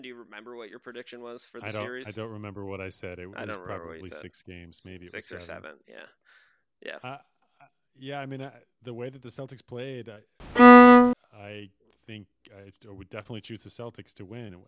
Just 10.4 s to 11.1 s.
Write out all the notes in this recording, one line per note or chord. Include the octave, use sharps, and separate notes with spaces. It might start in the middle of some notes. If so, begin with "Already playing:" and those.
B3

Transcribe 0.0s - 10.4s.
Do you remember what your prediction was for the I don't, series? I don't remember what I said. It was probably six games, maybe six or seven. seven. Yeah, yeah, uh, yeah. I mean, I, the way that the Celtics played, I,